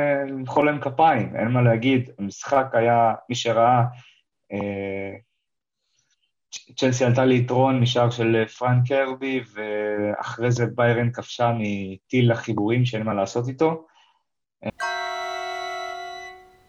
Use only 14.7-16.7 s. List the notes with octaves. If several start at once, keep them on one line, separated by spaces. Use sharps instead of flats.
F#4 E5 F5 A#5 C#6 G6 B6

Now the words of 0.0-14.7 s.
למחוא להם כפיים, אין מה להגיד. המשחק היה, מי שראה, צ'לסי עלתה ליתרון משער של פרנק קרבי, ואחרי זה ביירן כבשה מטיל החיבורים שאין מה לעשות איתו.